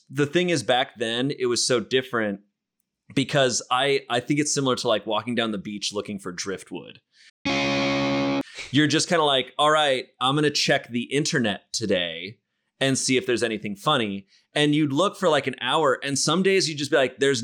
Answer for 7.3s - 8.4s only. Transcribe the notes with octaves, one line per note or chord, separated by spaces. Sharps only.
C#4 F4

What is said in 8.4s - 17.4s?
You're just kind of like, all right, I'm gonna check the internet today and see if there's anything funny. And you'd look for like an hour, and some days you'd just be like, there's